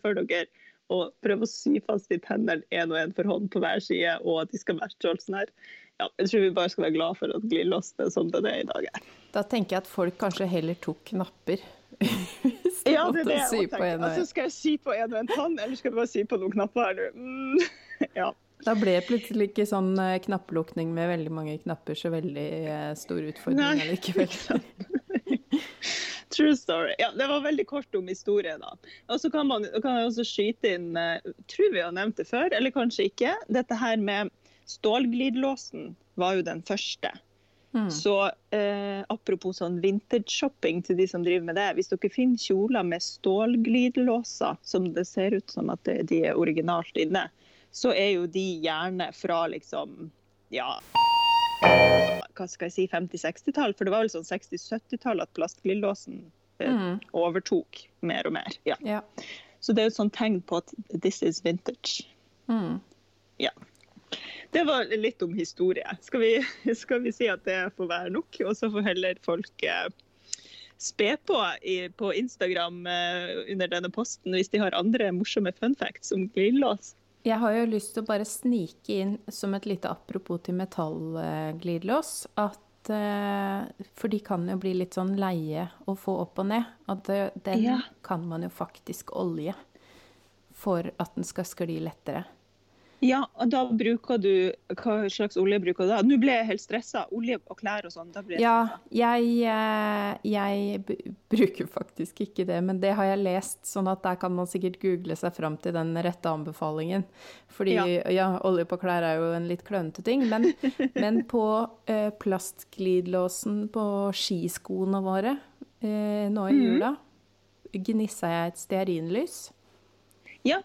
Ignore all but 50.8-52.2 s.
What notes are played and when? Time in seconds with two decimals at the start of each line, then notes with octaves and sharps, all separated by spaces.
50.95 A#5
51.63 B1 F2 D5 D#5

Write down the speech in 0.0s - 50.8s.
for dere å prøve å sy fast de tennene én og én for hånd på hver side, og at de skal matche alt sånn her. Ja, jeg tror vi bare skal være glad for at glidelåsen er sånn den er i dag. Da tenker jeg at folk kanskje heller tok knapper. Hvis de Ja, det er det jeg tenker. en og Altså, skal jeg sy på en og en tann, eller skal jeg bare sy på noen knapper her nå? Mm, ja. Da ble plutselig ikke sånn knapplukning knappelukning med veldig mange knapper så veldig eh, stor utfordring Nei, allikevel. True story. Ja, det var veldig kort om historie, da. Og så kan, man, kan jeg også skyte inn, eh, tror vi har nevnt det før, eller kanskje ikke, dette her med stålglidelåsen var jo den første. Mm. Så eh, apropos sånn vintage-shopping til de som driver med det. Hvis dere finner kjoler med stålglidelåser, som det ser ut som at de er originalt inne, så er jo de gjerne fra liksom ja,